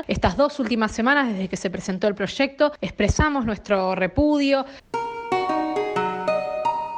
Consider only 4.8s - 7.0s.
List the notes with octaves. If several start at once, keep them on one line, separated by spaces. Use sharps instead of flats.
A#4
F#4
D#4
G#4
F#3
D#5
A#5